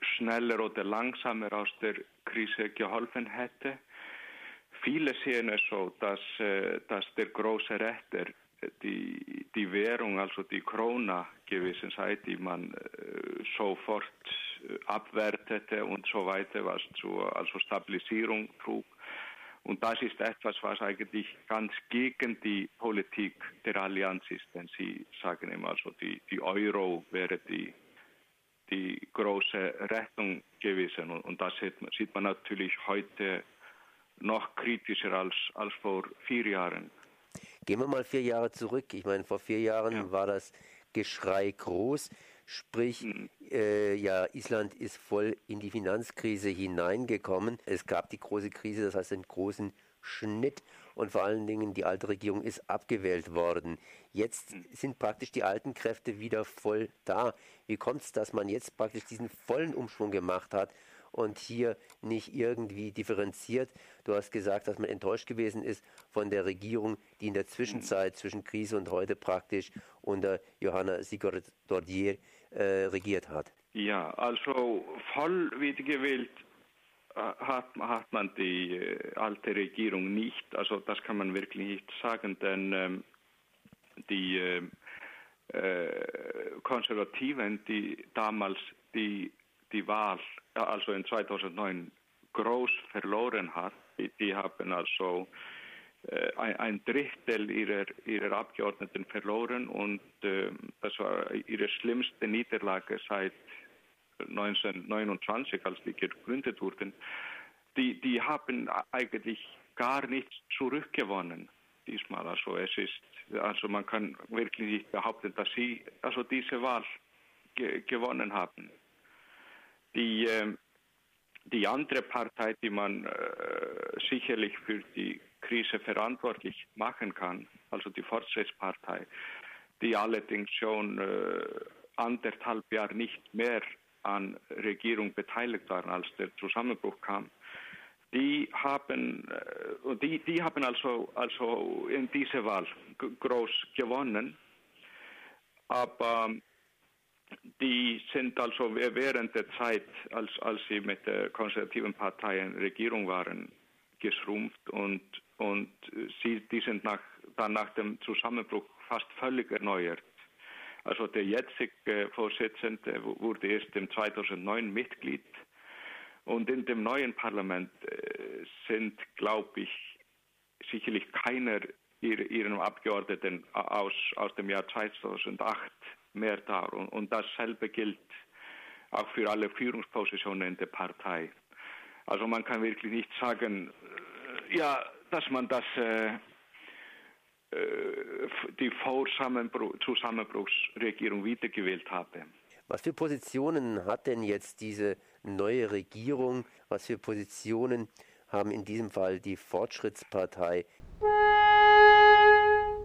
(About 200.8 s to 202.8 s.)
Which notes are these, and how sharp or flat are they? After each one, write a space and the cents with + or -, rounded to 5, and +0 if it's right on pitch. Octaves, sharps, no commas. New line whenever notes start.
G#4 +15